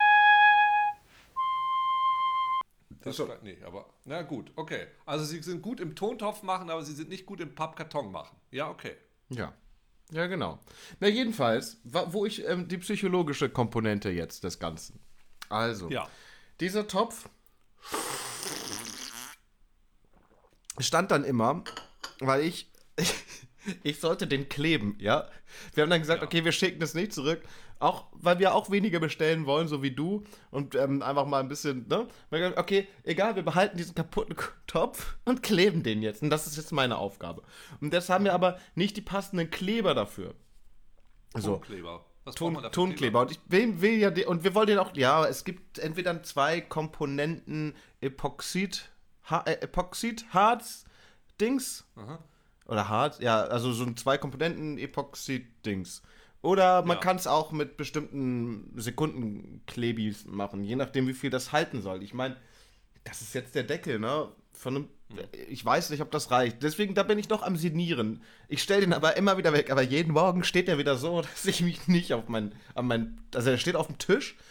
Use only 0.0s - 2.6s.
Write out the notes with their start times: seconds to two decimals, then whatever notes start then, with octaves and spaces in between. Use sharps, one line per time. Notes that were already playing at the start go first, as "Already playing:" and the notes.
Already playing: G#5
1.36 C6